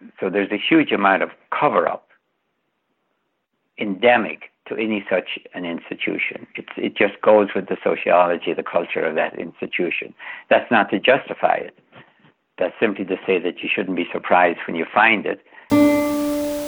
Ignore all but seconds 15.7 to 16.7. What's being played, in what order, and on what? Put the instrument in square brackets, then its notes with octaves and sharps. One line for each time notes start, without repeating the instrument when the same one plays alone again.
[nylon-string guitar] D4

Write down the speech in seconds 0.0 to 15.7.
So there's a huge amount of cover up, endemic to any such an institution. It's, it just goes with the sociology, the culture of that institution. That's not to justify it. That's simply to say that you shouldn't be surprised when you find it.